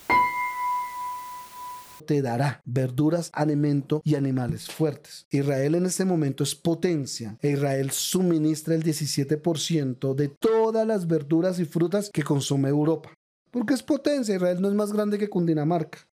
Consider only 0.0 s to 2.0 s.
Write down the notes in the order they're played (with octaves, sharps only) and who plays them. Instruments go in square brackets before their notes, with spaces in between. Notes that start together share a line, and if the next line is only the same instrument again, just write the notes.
[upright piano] B5 C7